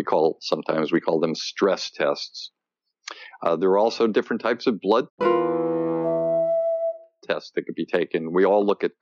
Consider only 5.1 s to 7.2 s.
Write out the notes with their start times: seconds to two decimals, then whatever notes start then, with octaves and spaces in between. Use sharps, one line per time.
5.21 E2 E3 F4 A#4 B4
6.04 E5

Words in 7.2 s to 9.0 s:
tests that could be taken. We all look at